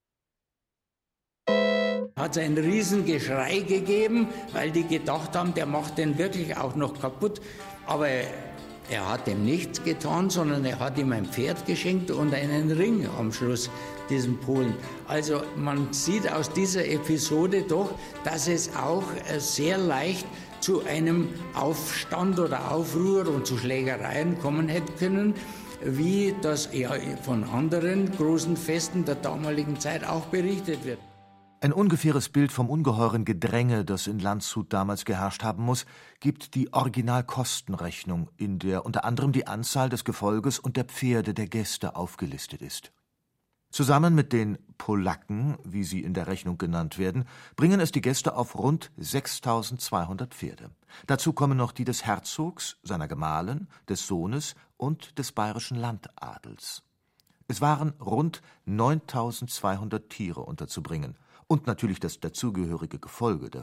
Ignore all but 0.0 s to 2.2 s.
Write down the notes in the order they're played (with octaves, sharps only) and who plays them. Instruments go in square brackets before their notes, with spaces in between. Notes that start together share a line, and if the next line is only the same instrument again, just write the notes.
[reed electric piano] G#3 B4 C5 [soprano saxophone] E5